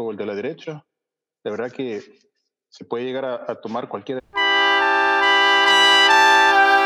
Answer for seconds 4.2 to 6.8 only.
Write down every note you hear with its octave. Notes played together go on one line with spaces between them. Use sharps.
C#4 E4 G4 B5
A5
B5
B5
A5
G5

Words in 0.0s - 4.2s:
o el de la derecha? La verdad que se puede llegar a, tomar cualquiera